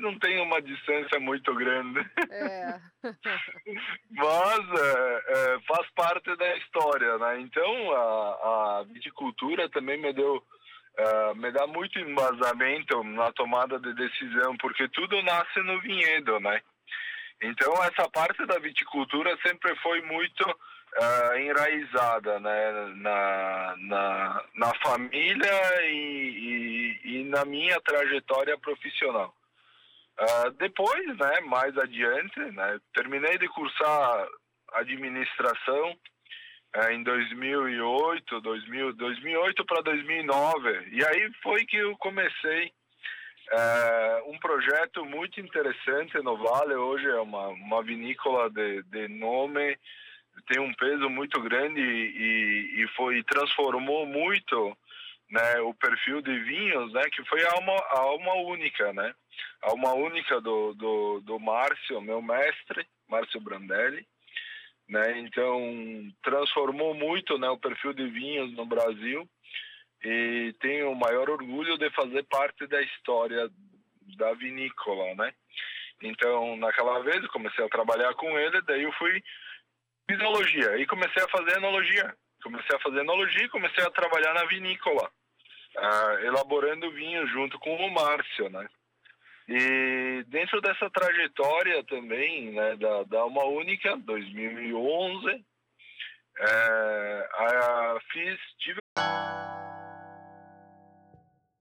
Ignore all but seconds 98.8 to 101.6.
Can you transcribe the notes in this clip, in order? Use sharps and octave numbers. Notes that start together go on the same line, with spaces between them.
G2 E3 F#5 F#6 G#6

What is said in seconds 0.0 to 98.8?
não tem uma distância muito grande. É. Mas é, é, faz parte da história, né? Então a, a viticultura também me deu me dá muito embasamento na tomada de decisão, porque tudo nasce no vinhedo, né? Então essa parte da viticultura sempre foi muito uh, enraizada né, na, na, na família e, e, e, na minha trajetória profissional. Uh, depois, né, mais adiante, né, terminei de cursar administração uh, em 2008, 2000, 2008 para 2009, e aí foi que eu comecei um projeto muito interessante no Vale hoje é uma, uma vinícola de, de nome tem um peso muito grande e, e foi transformou muito né, o perfil de vinhos, né, que foi a alma, a alma única, né, a alma única do, do, do Márcio, meu mestre, Márcio Brandelli, né, então transformou muito, né, o perfil de vinhos no Brasil e tenho o maior orgulho de fazer parte da história da vinícola, né. Então, naquela vez, comecei a trabalhar com ele, daí eu fui enologia e comecei a fazer enologia. Comecei a fazer enologia e comecei a trabalhar na vinícola, uh, elaborando vinho junto com o Márcio, né? E dentro dessa trajetória também, né, da, da Uma Única, 2011, é, a, fiz, tive